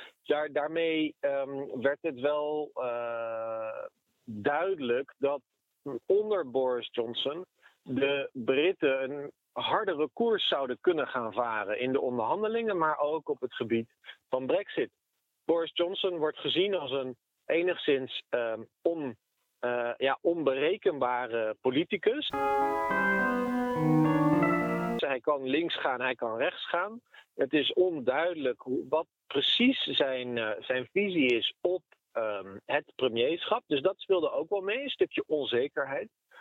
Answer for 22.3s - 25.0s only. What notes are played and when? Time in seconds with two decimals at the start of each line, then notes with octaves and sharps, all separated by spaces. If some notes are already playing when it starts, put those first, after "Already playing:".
22.33 C#4 G#4
22.61 E4
22.90 G3 C5
23.19 B3
23.48 B3
23.76 D#3
24.04 D4 C#5
24.33 F3
24.43 E5
24.61 A#3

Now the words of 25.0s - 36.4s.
Hij kan links gaan, hij kan rechts gaan. Het is onduidelijk wat precies zijn, uh, zijn visie is op um, het premierschap. Dus dat speelde ook wel mee, een stukje onzekerheid.